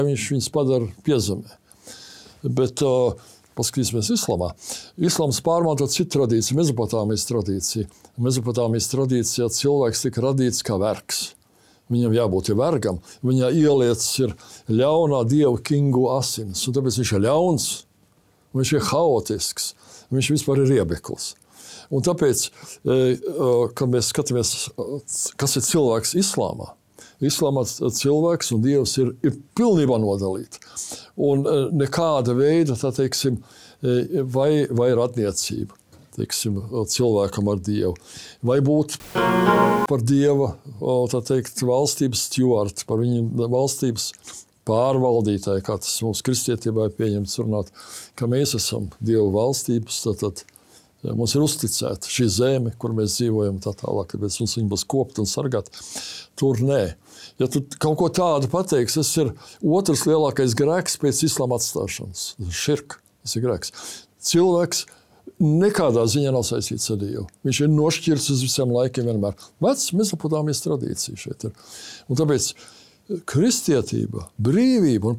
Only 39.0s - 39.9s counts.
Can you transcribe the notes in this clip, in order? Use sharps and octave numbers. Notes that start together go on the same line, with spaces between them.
F#3 A#3 F4
G#3 C#4 F4 A#4